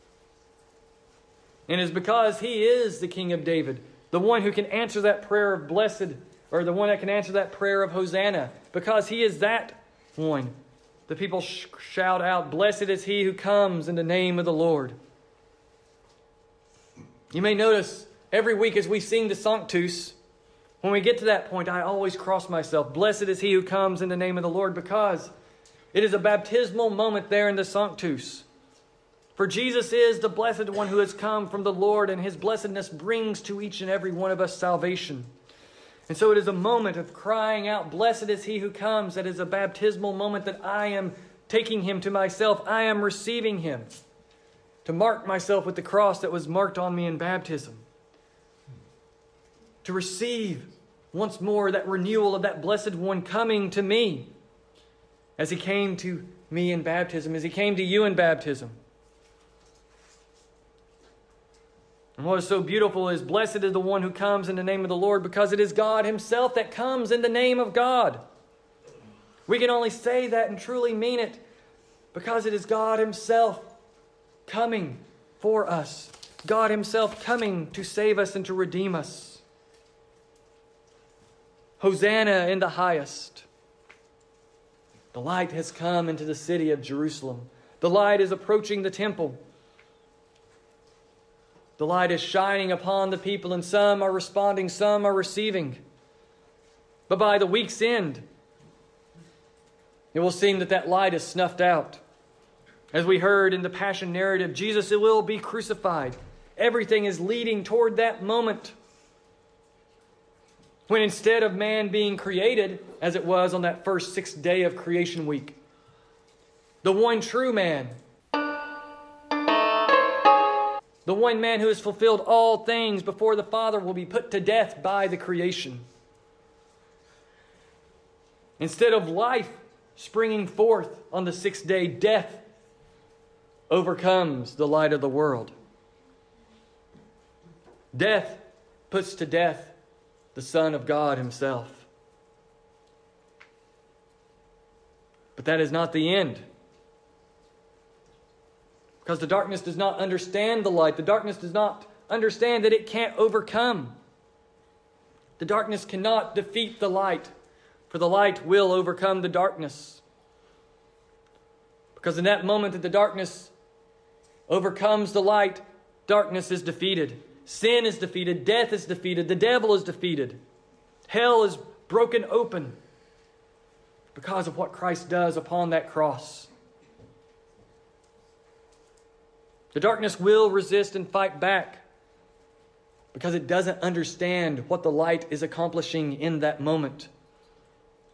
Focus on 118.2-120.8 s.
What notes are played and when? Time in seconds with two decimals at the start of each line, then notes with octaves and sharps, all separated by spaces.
118.34 D4
119.31 D4
119.48 A3 D#4
119.89 C5 C#5
120.25 G#4 C#5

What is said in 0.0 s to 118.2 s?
And it's because he is the King of David the one who can answer that prayer of blessed, or the one that can answer that prayer of Hosanna, because he is that one. The people sh- shout out, Blessed is he who comes in the name of the Lord. You may notice every week as we sing the Sanctus, when we get to that point, I always cross myself. Blessed is he who comes in the name of the Lord, because it is a baptismal moment there in the Sanctus. For Jesus is the blessed one who has come from the Lord, and his blessedness brings to each and every one of us salvation. And so it is a moment of crying out, Blessed is he who comes. That is a baptismal moment that I am taking him to myself. I am receiving him to mark myself with the cross that was marked on me in baptism. To receive once more that renewal of that blessed one coming to me as he came to me in baptism, as he came to you in baptism. And what is so beautiful is blessed is the one who comes in the name of the Lord because it is God Himself that comes in the name of God. We can only say that and truly mean it because it is God Himself coming for us, God Himself coming to save us and to redeem us. Hosanna in the highest. The light has come into the city of Jerusalem. The light is approaching the temple. The light is shining upon the people, and some are responding, some are receiving. But by the week's end, it will seem that that light is snuffed out. As we heard in the Passion narrative, Jesus will be crucified. Everything is leading toward that moment. When instead of man being created, as it was on that first sixth day of creation week, the one true man,